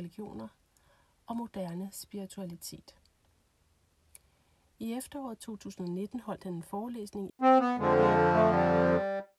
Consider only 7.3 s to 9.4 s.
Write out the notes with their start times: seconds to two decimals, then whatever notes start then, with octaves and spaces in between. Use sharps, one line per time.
7.42 C4
7.60 B3
7.78 F2 D3 F3 G#3
7.97 G#3
8.34 A3
8.52 G3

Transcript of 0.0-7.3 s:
religioner og moderne spiritualitet. I efteråret 2019 holdt han en forelæsning